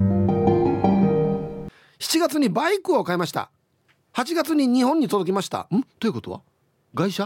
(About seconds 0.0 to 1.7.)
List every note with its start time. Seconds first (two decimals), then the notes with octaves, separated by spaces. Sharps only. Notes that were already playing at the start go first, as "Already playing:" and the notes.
Already playing: G2
0.10 F4
0.28 D#3 G5
0.47 F4 G5
0.65 C#4 G#5
0.84 G3 G5
1.02 D#3